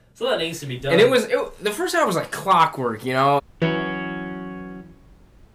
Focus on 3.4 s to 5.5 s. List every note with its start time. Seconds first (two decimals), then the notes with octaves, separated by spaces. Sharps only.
3.62 E3 F#3 C#4 F#4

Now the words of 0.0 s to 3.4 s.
so that needs to be done. And it was it, the first half was like clockwork, you know.